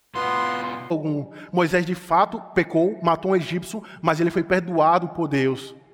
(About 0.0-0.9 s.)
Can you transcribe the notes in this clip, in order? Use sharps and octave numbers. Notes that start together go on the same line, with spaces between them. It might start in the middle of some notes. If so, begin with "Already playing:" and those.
B2 B3 F4 C6